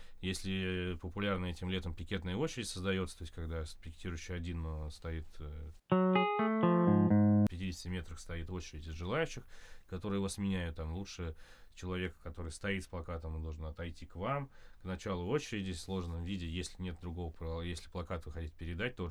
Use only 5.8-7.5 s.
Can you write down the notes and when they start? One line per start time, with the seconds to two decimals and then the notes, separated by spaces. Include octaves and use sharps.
5.92 F#3
6.15 G#4
6.39 A3
6.63 F3
6.87 G#2
7.10 G#2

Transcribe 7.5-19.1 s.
50 метрах стоит очередь из желающих, которые его сменяют, там лучше человека, который стоит с плакатом, он должен отойти к вам, к началу очереди в сложенном виде, если нет другого если плакат вы хотите передать, тот